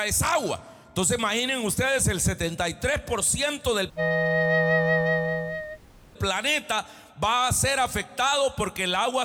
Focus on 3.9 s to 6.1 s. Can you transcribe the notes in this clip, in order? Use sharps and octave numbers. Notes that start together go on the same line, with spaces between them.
E3 D#5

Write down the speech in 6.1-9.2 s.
planeta va a ser afectado porque el agua